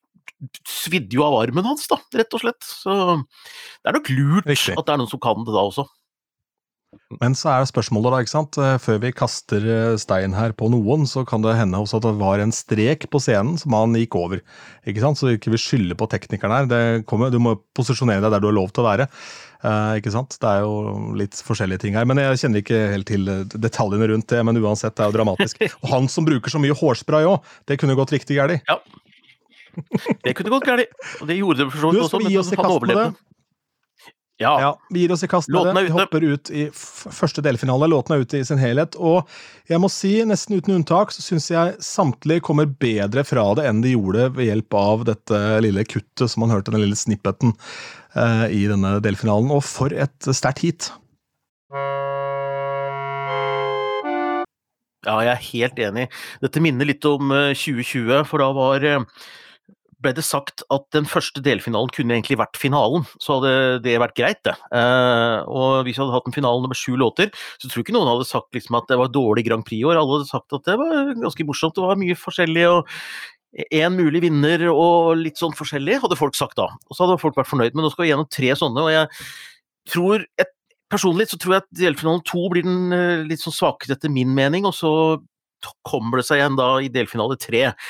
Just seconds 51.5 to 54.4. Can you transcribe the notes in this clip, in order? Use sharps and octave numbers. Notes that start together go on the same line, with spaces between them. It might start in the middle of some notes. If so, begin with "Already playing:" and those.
C#3 C#5
G#4 C5 C6
D4 F4 D5 F#5